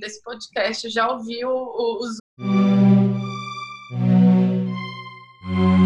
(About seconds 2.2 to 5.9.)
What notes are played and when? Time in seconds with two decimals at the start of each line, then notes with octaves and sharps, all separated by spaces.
2.37 B2 G3 D6
3.13 D6
3.89 B2 F#3
4.64 C6
5.40 F#2 F#3 C6